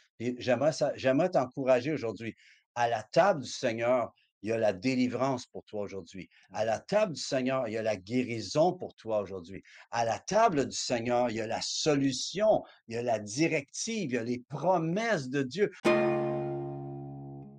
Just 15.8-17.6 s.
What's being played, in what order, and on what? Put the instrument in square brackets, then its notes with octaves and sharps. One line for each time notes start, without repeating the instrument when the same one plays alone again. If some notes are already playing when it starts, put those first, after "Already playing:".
[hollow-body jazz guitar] C#2 A3 F4 D#5 C6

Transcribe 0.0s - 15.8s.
j'aimerais ça, j'aimerais t'encourager aujourd'hui. À la table du Seigneur, il y a la délivrance pour toi aujourd'hui. À la table du Seigneur, il y a la guérison pour toi aujourd'hui. À la table du Seigneur, il y a la solution, il y a la directive, il y a les promesses de Dieu.